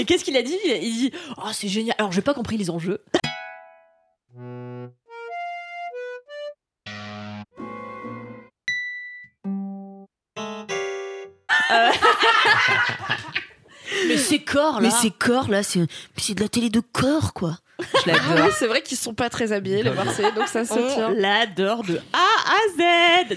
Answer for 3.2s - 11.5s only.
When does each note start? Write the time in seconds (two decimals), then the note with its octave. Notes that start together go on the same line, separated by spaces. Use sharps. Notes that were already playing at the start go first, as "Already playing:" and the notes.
3.24 E5 F#5 G#5 B5
4.31 B2
5.09 A#4
5.30 F5
5.93 B4
6.29 D5
6.87 G#2
7.57 B1 A2 G3 C#4 B4 C5 C#6
8.02 A#2 B3 D4
8.68 B6
9.44 G3
10.37 G#3 A3
10.69 G4 B4 C#5 D5 F5